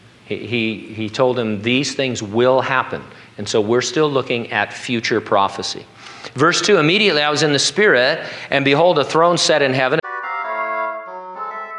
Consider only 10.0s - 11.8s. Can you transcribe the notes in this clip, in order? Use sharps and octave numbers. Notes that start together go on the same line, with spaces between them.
F#4 G4 B4 D5
C4 G4 F5 A#5
A3 E4 C#5 F5
F#3
G#3 C4 A4
A4 E5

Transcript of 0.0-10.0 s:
He, he, he told him these things will happen. And so we're still looking at future prophecy. Verse 2 Immediately I was in the Spirit, and behold, a throne set in heaven,